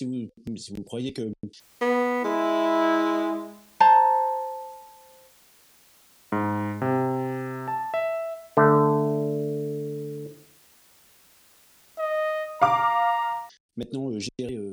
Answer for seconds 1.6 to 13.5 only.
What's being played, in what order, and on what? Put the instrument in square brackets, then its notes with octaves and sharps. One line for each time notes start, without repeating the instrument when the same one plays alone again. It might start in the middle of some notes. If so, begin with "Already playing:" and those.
[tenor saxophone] B3
[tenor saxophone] G#3 [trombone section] E4
[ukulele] C5 A5 A#5
[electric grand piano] G#2
C3
A5
E5
[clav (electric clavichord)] D3 A3
[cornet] D#5
[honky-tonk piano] F5 D6 [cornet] A#5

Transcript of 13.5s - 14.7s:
maintenant, euh, gérer euh,